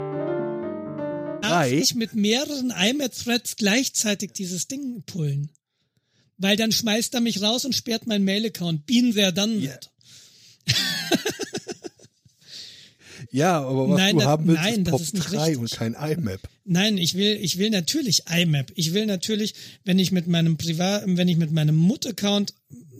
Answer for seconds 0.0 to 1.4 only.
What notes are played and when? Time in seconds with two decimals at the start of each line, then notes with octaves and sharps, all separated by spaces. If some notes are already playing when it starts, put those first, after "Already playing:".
Already playing: D3 G4
0.12 D4
0.15 F3 D#4
0.27 D4 F4
0.39 A3
0.62 G2 D#4
0.86 D3
0.98 D4
1.10 F3
1.26 D#4